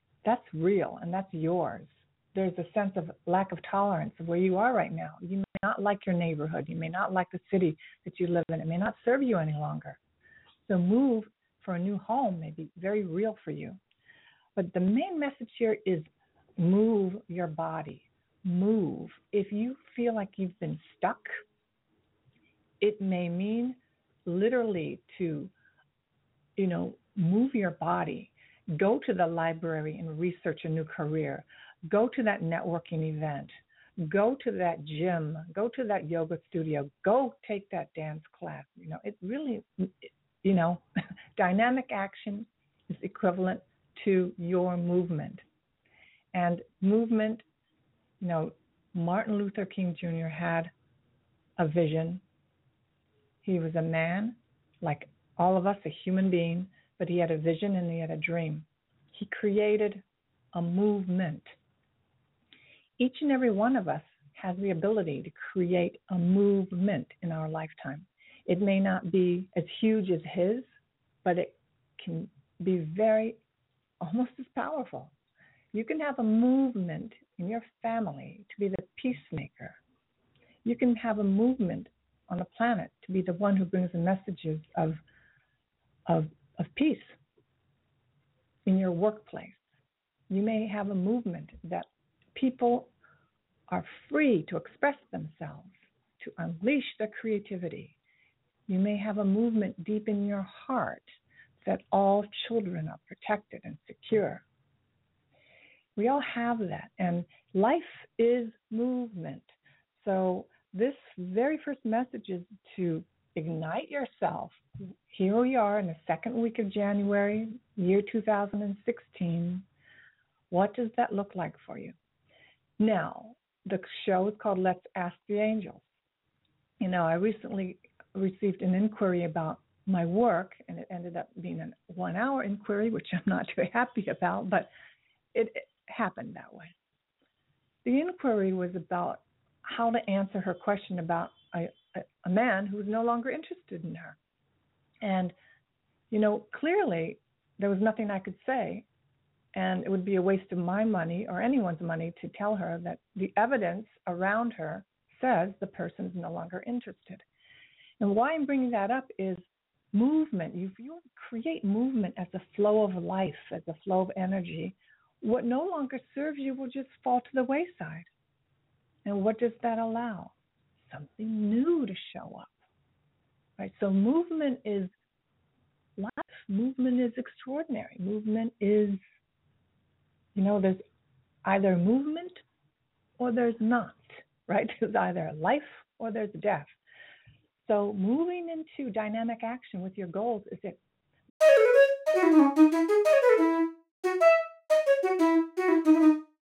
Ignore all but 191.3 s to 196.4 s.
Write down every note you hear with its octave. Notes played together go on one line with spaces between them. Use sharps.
D#5
C#5
A4
B4
C#5
D#5
F#4
E4
D#4
C#4
D#4
E4
G#4
D#5
C#5
B4
A4
E4
F#4
E5
D#5
C#5
F#4
E4
F#4
E4
D#4
E4
D#4